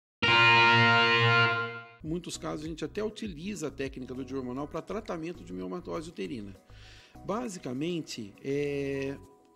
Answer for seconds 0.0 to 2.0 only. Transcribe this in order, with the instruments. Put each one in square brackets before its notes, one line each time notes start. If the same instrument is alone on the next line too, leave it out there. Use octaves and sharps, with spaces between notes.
[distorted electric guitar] F4 A#4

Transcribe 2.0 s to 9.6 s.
Em muitos casos, a gente até utiliza a técnica do DIU hormonal para tratamento de miomatose uterina. Basicamente, é,